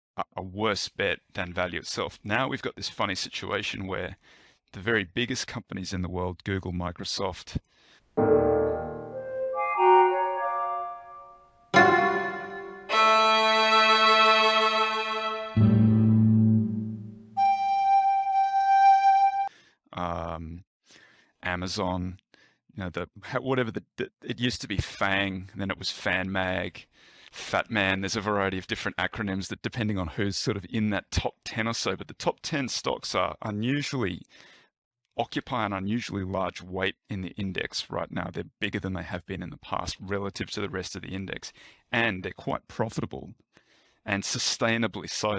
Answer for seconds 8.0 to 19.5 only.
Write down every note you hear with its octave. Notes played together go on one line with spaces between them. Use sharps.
D#2 A#2 D#3 A4
C5
F5 G#5 D6
F#4 G5 A#5
C#5
F5 D6
G3 F4 F#4
A3 E5
A2 G3
G5
G5